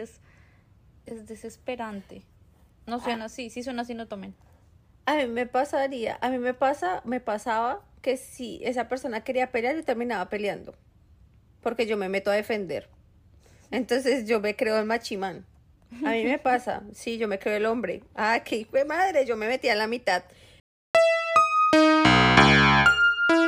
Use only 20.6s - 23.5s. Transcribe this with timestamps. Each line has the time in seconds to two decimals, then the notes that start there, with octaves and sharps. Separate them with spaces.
20.95 E5
21.36 D#6
21.73 D#4
22.05 B1
22.37 C#2
22.86 F6
23.29 E4